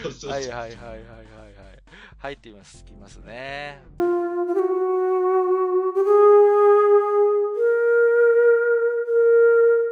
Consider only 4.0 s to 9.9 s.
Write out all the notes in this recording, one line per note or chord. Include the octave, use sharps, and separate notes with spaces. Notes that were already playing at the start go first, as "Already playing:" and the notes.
Already playing: F4
F4
G4
F#4
G4
G#4
A#4
A#4